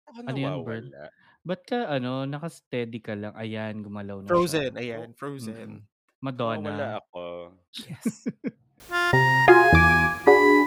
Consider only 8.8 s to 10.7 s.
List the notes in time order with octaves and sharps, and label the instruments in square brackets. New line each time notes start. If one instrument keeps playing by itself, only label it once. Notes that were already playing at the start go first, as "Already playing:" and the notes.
[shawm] F4
[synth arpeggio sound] C3 [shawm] A#5
[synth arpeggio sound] F4 F#4 G#4 [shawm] G#5
[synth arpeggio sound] E2 D6
[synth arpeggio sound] D4 F#4 G#4 [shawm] B5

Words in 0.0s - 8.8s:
Ako Ano yun, Bert? nawawala. Ba't ka ano, naka-steady ka lang? Ayan, gumalaw na Frozen, siya. ayan, Frozen. Madonna. Nawawala ako. Yes.